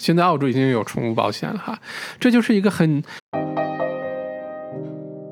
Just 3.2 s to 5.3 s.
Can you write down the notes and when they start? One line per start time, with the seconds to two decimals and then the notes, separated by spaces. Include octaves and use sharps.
3.33 D#3 G3 C4 D#5 G5
3.57 D#5 G5
3.79 C5 D#5
4.02 C5
4.72 C3 D#3 G3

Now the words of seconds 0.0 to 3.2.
现在澳洲已经有宠物保险了哈，这就是一个很